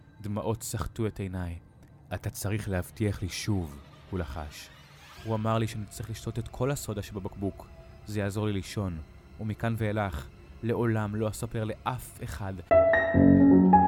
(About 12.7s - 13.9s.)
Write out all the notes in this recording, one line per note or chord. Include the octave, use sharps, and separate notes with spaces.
E5
A#6
F#1
C#4
F#3
G#5